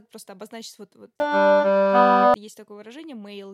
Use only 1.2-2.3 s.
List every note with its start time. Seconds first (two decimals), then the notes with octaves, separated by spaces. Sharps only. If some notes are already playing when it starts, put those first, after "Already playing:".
Already playing: D4 D5
1.32 G3
1.63 G3
1.93 B3